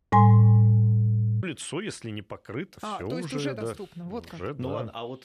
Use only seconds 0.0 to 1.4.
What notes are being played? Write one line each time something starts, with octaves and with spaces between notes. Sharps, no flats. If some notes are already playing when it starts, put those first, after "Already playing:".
A2 G3 G#5 C6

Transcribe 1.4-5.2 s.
лицо, если не покрыто, а, все то есть уже да, доступно. Вот уже, как. Ну да. ладно, а вот